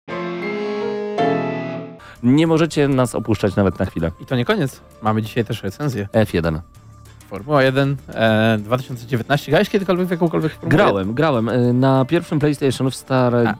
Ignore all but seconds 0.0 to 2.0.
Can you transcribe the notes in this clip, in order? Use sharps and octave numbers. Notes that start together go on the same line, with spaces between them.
C3 F3 A3 C5 C#5
G#3 C7
A#4
F2 B2 E3 C#4 A4 E5 F5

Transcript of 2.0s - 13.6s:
Nie możecie nas opuszczać nawet na chwilę. I to nie koniec. Mamy dzisiaj też recenzję. F1. Formuła 1 e, 2019. Grałeś kiedykolwiek w jakąkolwiek Formułę Grałem, grałem. e, Na pierwszym PlayStation w stare A.